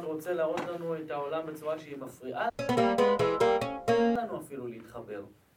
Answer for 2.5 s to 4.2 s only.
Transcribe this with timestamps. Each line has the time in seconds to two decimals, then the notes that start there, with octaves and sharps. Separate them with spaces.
2.59 C#4
2.69 B3
2.77 G3 A#3
2.98 G#3 B3
3.19 E3 G#3
3.40 G3 A#3
3.61 C#4
3.88 A#3 C#4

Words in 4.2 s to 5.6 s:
לנו אפילו להתחבר.